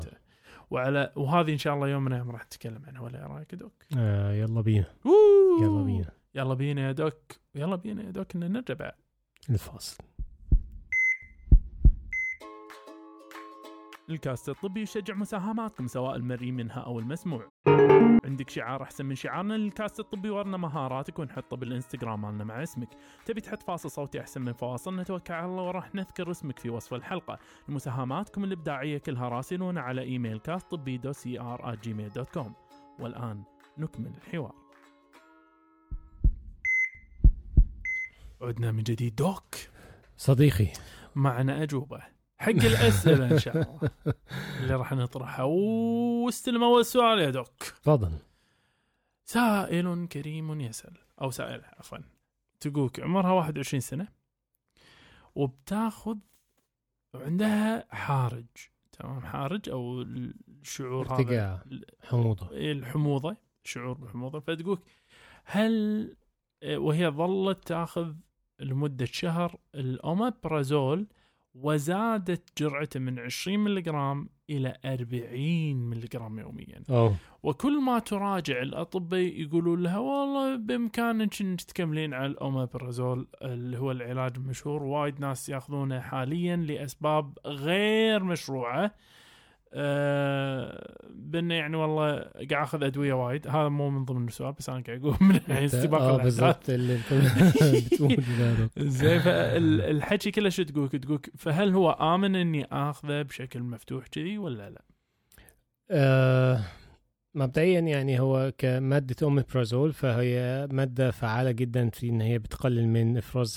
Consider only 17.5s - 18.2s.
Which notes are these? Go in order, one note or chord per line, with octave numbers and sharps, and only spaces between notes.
D3 G#4 A#4
G#4
G4 A4
A#3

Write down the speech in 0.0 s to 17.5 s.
طبعاً. وعلى وهذه إن شاء الله يوم من الأيام راح نتكلم عنها. ولا رأيك يا دوك؟ آه يلا بينا. يلا بينا. يلا بينا يا دوك. يلا بينا يا دوك إن نرجع بعد. الفاصل الكاست الطبي يشجع مساهماتكم سواء المرئي منها أو المسموع.